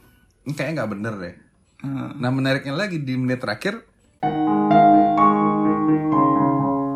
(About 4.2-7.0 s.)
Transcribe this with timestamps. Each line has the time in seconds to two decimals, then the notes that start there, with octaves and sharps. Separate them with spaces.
4.23 D#3 F#5
4.47 G#3
4.70 D#3 F5
4.93 D#3
5.17 G#3 C#6
5.41 D#3
5.65 D#3
5.88 D#3
6.12 C#3 C6
6.36 C#3
6.59 C#3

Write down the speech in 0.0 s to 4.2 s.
ini kayak nggak bener deh. Ah, Nah menariknya lagi di menit terakhir